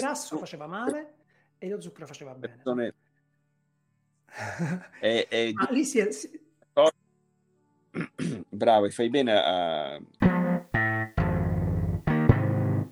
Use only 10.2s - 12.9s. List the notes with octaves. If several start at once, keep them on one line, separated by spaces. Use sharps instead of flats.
F3 F#3 G#3 B3
A2
G#1 F2
D#3 A#3
G#2 C3 D#3 E3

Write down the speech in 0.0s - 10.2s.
grasso faceva male e lo zucchero faceva bene. È... è, è... Ah, lì si è... Bravo, fai bene a...